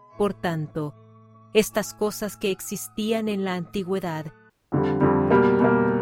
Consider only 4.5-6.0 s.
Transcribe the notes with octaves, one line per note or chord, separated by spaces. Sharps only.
F2 D3 G3
F2 D3 G3
B2 G3 A#3
B2 G3 A#3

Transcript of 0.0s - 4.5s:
Por tanto, estas cosas que existían en la antigüedad,